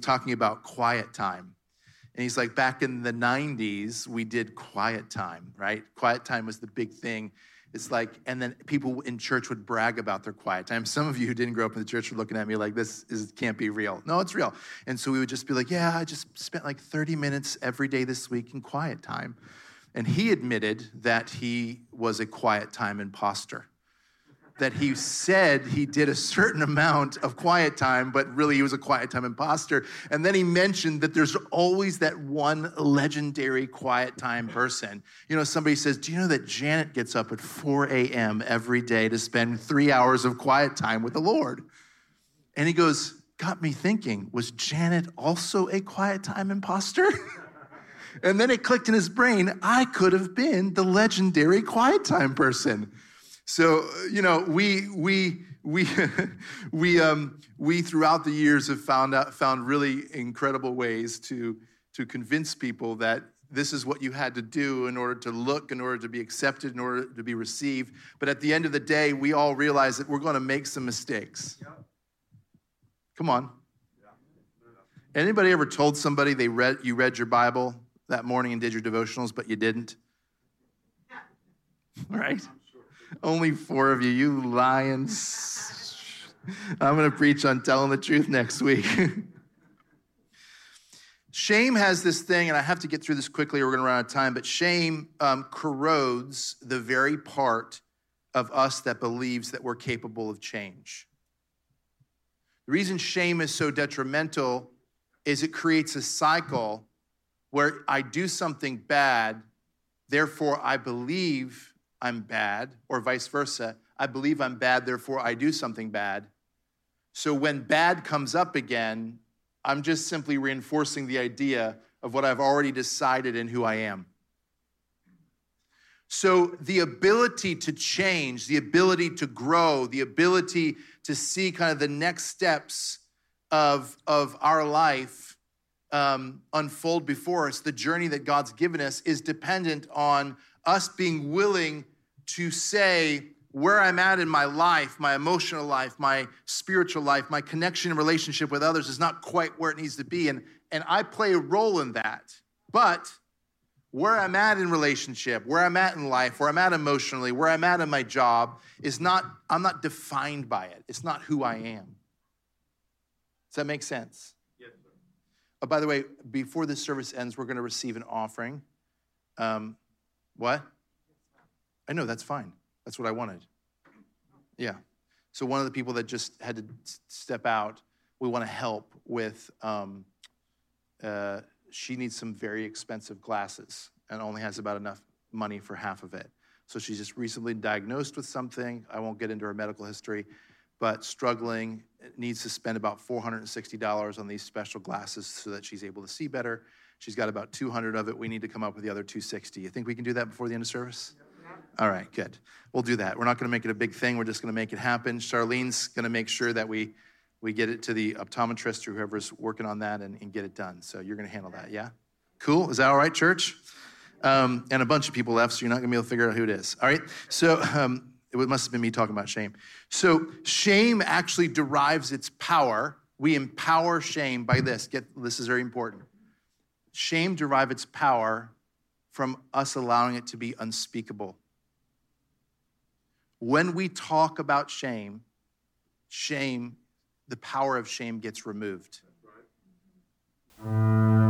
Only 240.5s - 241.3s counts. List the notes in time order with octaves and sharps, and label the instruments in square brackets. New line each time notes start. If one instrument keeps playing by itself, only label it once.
[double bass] A2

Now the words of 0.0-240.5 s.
talking about quiet time. And he's like, back in the 90s, we did quiet time, right? Quiet time was the big thing. It's like, and then people in church would brag about their quiet time. Some of you who didn't grow up in the church were looking at me like, this is, can't be real. No, it's real. And so we would just be like, yeah, I just spent like 30 minutes every day this week in quiet time. And he admitted that he was a quiet time imposter that he said he did a certain amount of quiet time, but really he was a quiet time imposter. And then he mentioned that there's always that one legendary quiet time person. You know, somebody says, Do you know that Janet gets up at 4 a.m. every day to spend three hours of quiet time with the Lord? And he goes, Got me thinking, was Janet also a quiet time imposter? and then it clicked in his brain, I could have been the legendary quiet time person. So, you know, we, we, we, we, um, we throughout the years have found out, found really incredible ways to, to convince people that this is what you had to do in order to look, in order to be accepted, in order to be received. But at the end of the day, we all realize that we're going to make some mistakes. Come on. Anybody ever told somebody they read you read your Bible that morning and did your devotionals, but you didn't? Right? Only four of you, you lions. I'm going to preach on telling the truth next week. shame has this thing, and I have to get through this quickly or we're going to run out of time, but shame um, corrodes the very part of us that believes that we're capable of change. The reason shame is so detrimental is it creates a cycle where I do something bad, therefore I believe I'm bad, or vice versa. I believe I'm bad, therefore I do something bad. So when bad comes up again, I'm just simply reinforcing the idea of what I've already decided in who I am. So the ability to change, the ability to grow, the ability to see kind of the next steps of, of our life um, unfold before us, the journey that God's given us is dependent on us being willing to say where I'm at in my life, my emotional life, my spiritual life, my connection and relationship with others is not quite where it needs to be. And, and I play a role in that. But where I'm at in relationship, where I'm at in life, where I'm at emotionally, where I'm at in my job is not, I'm not defined by it. It's not who I am. Does that make sense? Yes, sir. Oh, by the way, before this service ends, we're going to receive an offering. Um, what? I know, that's fine. That's what I wanted. Yeah. So one of the people that just had to step out, we want to help with, um, uh, she needs some very expensive glasses and only has about enough money for half of it. So she's just recently diagnosed with something. I won't get into her medical history, but struggling, needs to spend about $460 on these special glasses so that she's able to see better. She's got about 200 of it. We need to come up with the other 260. You think we can do that before the end of service? All right, good. We'll do that. We're not going to make it a big thing. We're just going to make it happen. Charlene's going to make sure that we we get it to the optometrist or whoever's working on that and, and get it done. So you're going to handle that, yeah? Cool. Is that all right, church? Um, and a bunch of people left, so you're not going to be able to figure out who it is. All right. So um, it must have been me talking about shame. So shame actually derives its power. We empower shame by this. Get this is very important. Shame derives its power from us allowing it to be unspeakable. When we talk about shame, shame, the power of shame gets removed.